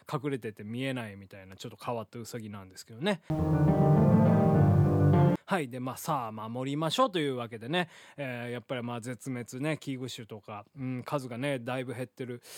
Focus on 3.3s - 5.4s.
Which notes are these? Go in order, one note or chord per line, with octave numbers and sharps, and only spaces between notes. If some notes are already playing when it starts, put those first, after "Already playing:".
Already playing: D#3
F2
D3
F2 D#3 G3
D3
A2 F3 A3
A2 F3 A3
A2 D#3 G3
A2
G2 D3 F3
D3
G2
D3
D3 F3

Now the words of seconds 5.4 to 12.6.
はい。で、まあさあ守りましょうというわけでね。えー、やっぱりまあ絶滅ね、危惧種とか、うん、数がね、だいぶ減ってる、